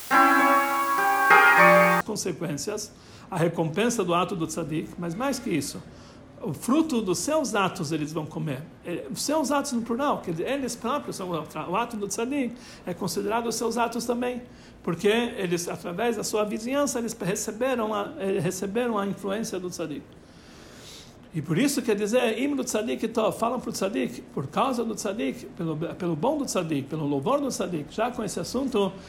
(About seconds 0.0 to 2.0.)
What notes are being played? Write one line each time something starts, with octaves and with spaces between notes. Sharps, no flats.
C4 C#4 E4
C#5
G4
G4 G#4 A#4 G5
F3 D5 C#6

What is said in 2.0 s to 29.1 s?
consequências, a recompensa do ato do tzadik, mas mais que isso, o fruto dos seus atos eles vão comer. É, os seus atos no plural, que eles próprios são o ato do tzadik é considerado os seus atos também, porque eles através da sua vizinhança eles receberam a, eh, receberam a influência do tzadik. E por isso quer dizer, im do tzadik tov, falam para o tzadik, por causa do tzadik, pelo, pelo bom do tzadik, pelo louvor do tzadik, já com esse assunto,